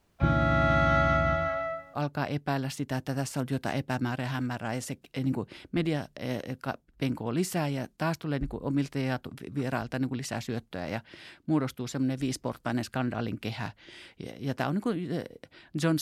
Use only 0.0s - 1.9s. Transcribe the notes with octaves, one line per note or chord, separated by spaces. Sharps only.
F1 C2 A#2 D3 E3 C#4 E5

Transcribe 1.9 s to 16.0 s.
alkaa epäillä sitä, että tässä on jotain epämäärää, hämärää ja se niin kuin media penkoo lisää ja taas tulee niin kuin omilta ja vierailta niin kuin lisää syöttöä ja muodostuu semmoinen viisportainen skandaalin kehä. Ja, ja tämä on niin kuin John